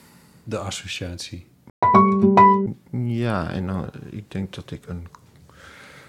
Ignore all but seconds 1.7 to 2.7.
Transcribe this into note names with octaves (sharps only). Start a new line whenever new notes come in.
B5
G3 C#6
G3
B5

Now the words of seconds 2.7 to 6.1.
Ja, en dan, ik denk dat ik een,